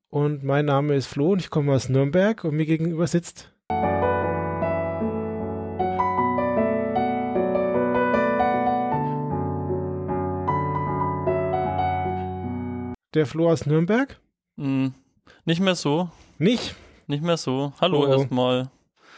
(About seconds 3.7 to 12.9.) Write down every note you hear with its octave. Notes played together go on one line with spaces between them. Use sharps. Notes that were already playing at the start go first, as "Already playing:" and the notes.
Already playing: F#2 E3 A3 F#5 A5
F#2 D5
B4
E3 B4
F#2 E5
A3
F#2
F#3 F#5
B5
B2 B5
D5
A3 E5
B2 F#5
F#3 D5
D5
B2 B4
B4
A3 D5
F#5
B2
F#5
D3 A5
F#2
F#3
F#2
D3 B5
B5
F#2
B5
F#3 E5
F#5
F#2
F#5
F#3
B2